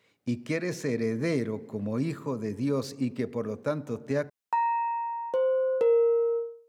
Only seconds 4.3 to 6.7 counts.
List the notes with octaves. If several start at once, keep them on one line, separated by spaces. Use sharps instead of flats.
A#5
C5
A#4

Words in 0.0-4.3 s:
y que eres heredero como hijo de Dios y que por lo tanto te ha